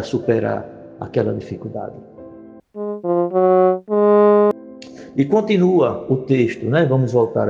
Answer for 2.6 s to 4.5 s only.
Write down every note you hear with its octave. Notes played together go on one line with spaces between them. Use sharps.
G#3
F3
F#3
G#3